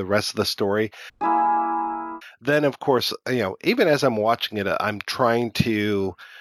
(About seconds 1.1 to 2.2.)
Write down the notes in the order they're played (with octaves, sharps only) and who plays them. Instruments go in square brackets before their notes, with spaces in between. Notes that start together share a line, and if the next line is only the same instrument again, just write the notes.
[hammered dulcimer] A#3 E4 G#4